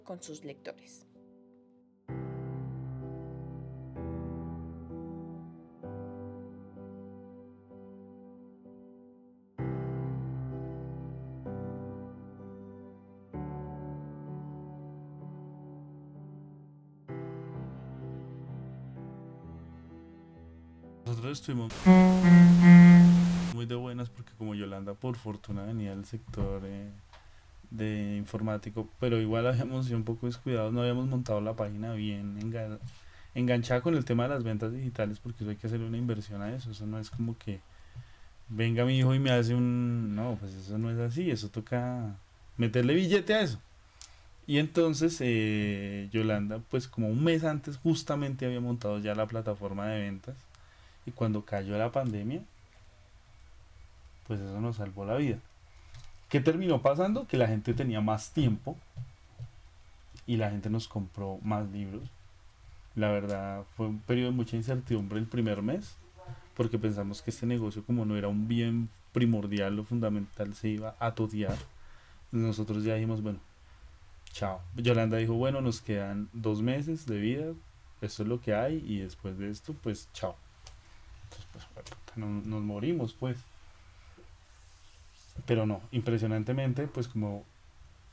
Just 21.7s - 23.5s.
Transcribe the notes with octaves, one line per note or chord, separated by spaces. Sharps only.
F#3
F3
F3